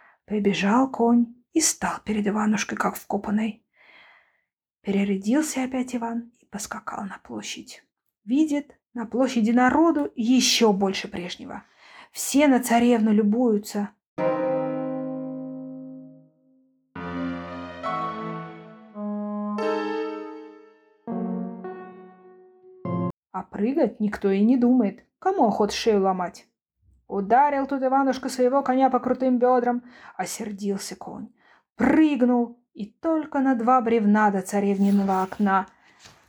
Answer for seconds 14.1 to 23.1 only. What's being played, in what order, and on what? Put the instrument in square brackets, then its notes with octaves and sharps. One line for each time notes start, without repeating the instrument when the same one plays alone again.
[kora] D#3 C4 A#4 B4
[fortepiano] F2 [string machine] C4 D5
[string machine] D#5
[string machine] E3 A3 [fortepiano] E5 F#5 C#6
[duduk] G#3
[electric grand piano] D#4 A4 [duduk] G#4
[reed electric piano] F#3 A3 A#3
F#4
A2 C3 F3 C#5 C6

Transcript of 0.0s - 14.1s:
Прибежал конь и стал перед Иванушкой, как вкопанный. Перерядился опять Иван и поскакал на площадь. Видит, на площади народу еще больше прежнего. Все на царевну любуются,